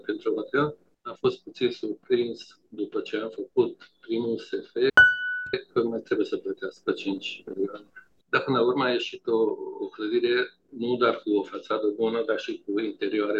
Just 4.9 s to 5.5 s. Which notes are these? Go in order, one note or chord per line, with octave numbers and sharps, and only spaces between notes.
F#6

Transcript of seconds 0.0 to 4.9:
pentru hotel. A fost puțin surprins după ce am făcut primul SF